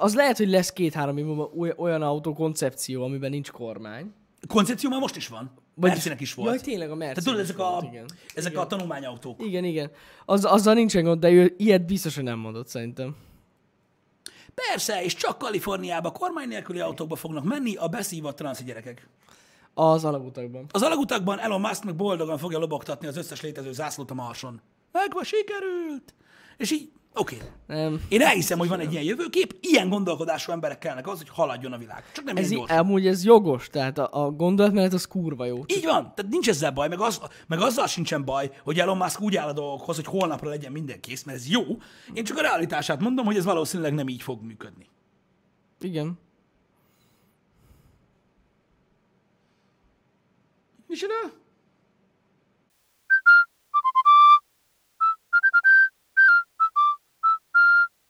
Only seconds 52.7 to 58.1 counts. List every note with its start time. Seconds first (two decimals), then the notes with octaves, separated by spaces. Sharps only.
53.10 G6
53.26 F6
53.74 D6
53.84 C6
53.95 C6
54.05 D6
55.01 E6
55.33 F6
55.43 G6
55.54 F6
55.64 G6
56.17 G6
56.28 F6
56.60 E6
56.76 D6
57.23 E6
57.55 F6